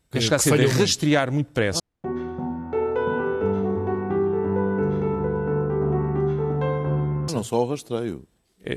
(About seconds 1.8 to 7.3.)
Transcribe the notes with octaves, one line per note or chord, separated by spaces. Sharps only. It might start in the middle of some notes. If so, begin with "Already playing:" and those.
E2 F#4
E2
B2 A4
B4
E2
G4
G2 A4
F#4
G2
F#4
E3 G4
A4
G2
B4
D2 A4
A4
D2
B4
D2 A4
G4
D2
F#4
D3 G4
A4
D3
C5
D2 C5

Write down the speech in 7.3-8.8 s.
Não, não só o rastreio. É...